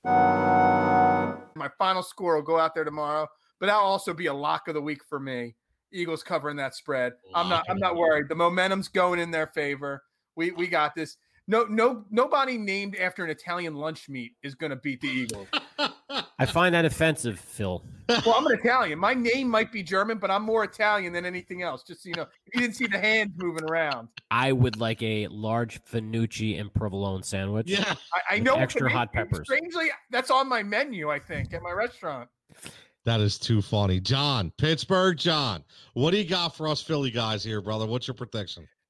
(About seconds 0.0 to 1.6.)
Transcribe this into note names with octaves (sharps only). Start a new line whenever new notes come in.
G2 D#3 F#3 B3 F#5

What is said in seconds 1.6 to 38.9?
My final score will go out there tomorrow, but that'll also be a lock of the week for me. Eagles covering that spread. I'm not. I'm not worried. The momentum's going in their favor. We we got this. No no nobody named after an Italian lunch meat is going to beat the Eagles. I find that offensive, Phil. well, I'm an Italian. My name might be German, but I'm more Italian than anything else. Just so you know, if you didn't see the hands moving around. I would like a large Fanucci and provolone sandwich. Yeah. I, I know extra hot peppers. Strangely, that's on my menu. I think at my restaurant. That is too funny. John, Pittsburgh, John, what do you got for us Philly guys here, brother? What's your prediction?